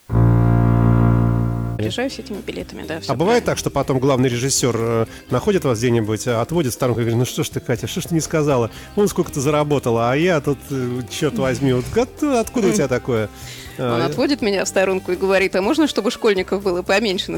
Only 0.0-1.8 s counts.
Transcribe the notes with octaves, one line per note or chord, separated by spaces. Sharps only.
A#1 A#3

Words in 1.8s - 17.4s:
распоряжаюсь этими билетами, да. А правильно. бывает так, что потом главный режиссер э, находит вас где-нибудь, отводит в сторонку и говорит, ну что ж ты, Катя, что ж ты не сказала? Вон сколько ты заработала, а я тут, э, черт возьми, вот откуда у тебя такое? Он А, отводит меня в сторонку и говорит, а можно, чтобы школьников было поменьше на